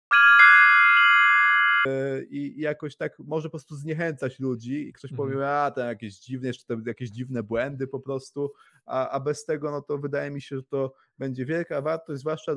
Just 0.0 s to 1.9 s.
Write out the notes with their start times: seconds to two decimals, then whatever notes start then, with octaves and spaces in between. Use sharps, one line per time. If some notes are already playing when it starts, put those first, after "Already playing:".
0.11 D6 F6 G#6 D#7 F#7
0.39 D6 F#6 G#6 C7
0.97 F#7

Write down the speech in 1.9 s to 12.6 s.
i jakoś tak może po prostu zniechęcać ludzi i ktoś mhm. powie, a tam jakieś dziwne, jeszcze jakieś dziwne błędy po prostu, a, a bez tego no to wydaje mi się, że to będzie wielka wartość, zwłaszcza